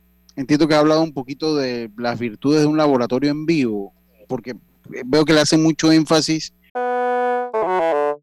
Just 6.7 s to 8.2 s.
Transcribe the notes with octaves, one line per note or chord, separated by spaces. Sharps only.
B3
A3
E3
F#3
E3
D3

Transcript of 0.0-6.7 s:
entiendo que ha hablado un poquito de las virtudes de un laboratorio en vivo, porque veo que le hace mucho énfasis